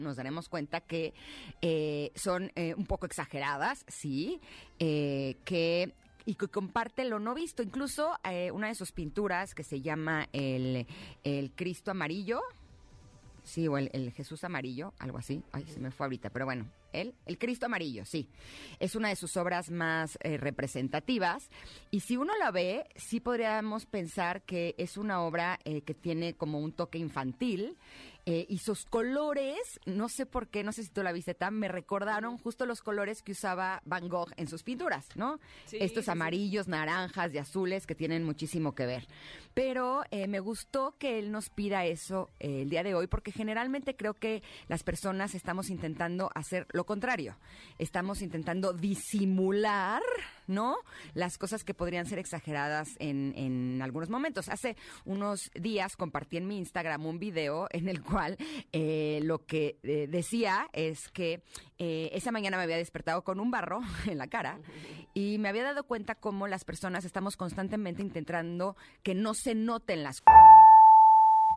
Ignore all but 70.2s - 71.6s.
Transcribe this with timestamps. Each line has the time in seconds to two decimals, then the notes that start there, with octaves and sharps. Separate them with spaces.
70.27 A5